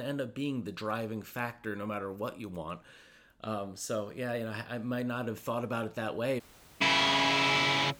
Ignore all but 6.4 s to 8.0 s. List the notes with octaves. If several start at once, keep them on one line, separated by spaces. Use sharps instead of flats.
C#3 E4